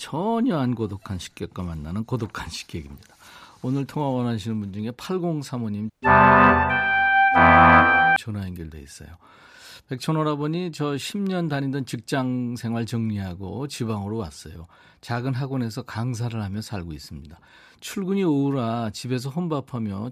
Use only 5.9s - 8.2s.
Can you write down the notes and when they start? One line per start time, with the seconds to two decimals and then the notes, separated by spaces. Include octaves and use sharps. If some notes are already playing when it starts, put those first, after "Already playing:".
6.04 E2 C3 G3 B3 A5
6.70 G5
7.34 F2 E3 B3 E4 G5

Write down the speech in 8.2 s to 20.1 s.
전화 연결돼 있어요. 백천오라버니 저 10년 다니던 직장 생활 정리하고 지방으로 왔어요. 작은 학원에서 강사를 하며 살고 있습니다. 출근이 오후라 집에서 혼밥하며